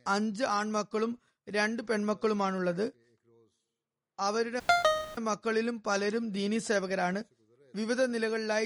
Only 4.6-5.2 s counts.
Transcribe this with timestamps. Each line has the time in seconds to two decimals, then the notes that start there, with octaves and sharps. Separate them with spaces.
4.69 F5
4.85 D#5